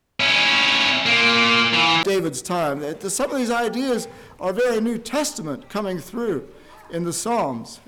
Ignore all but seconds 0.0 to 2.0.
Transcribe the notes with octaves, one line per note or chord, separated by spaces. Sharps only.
C#4 E4
A#3 F4
E3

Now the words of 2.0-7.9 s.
David's time. Some of these ideas are very New Testament coming through in the Psalms.